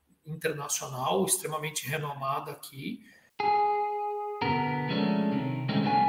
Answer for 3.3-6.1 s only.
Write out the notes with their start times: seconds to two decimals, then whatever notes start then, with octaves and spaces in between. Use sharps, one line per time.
3.40 G#4
4.42 B2 D3 B3 A#4
4.88 F3 G#3 A3 C#4 D4
5.32 C3 D#3
5.69 D#3 G#3 A3 C4 C#4 D#4
5.82 C2 G3 A3 B3 D4 G#5